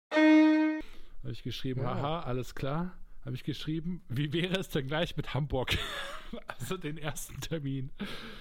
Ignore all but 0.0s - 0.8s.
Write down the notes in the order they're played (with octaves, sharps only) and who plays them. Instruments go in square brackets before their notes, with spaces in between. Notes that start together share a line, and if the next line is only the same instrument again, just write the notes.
[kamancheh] D#4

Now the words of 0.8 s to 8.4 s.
Habe ich geschrieben, ja. haha, alles klar. Habe ich geschrieben, wie wäre es denn gleich mit Hamburg? also den ersten Termin.